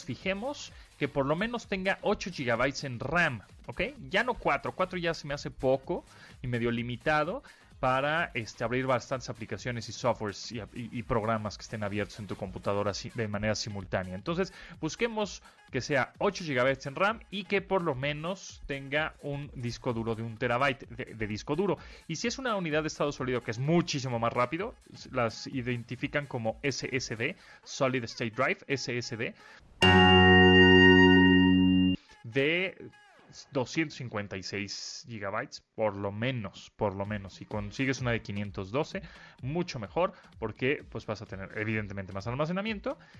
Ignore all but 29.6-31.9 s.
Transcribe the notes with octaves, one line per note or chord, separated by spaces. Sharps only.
F#2 F#4 A#5 F7